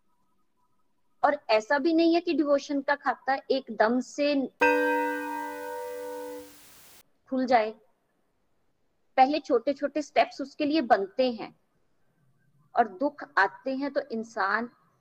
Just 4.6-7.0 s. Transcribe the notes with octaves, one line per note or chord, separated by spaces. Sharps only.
D4 B4 A#5 G6 D#7 E7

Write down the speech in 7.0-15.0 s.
खुल जाए। पहले छोटे छोटे स्टेप्स उसके लिए बनते हैं और दुख आते हैं तो इंसान